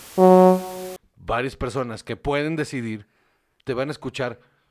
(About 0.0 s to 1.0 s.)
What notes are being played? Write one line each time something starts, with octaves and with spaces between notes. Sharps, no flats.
F#3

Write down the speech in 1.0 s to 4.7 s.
varias personas que pueden decidir te van a escuchar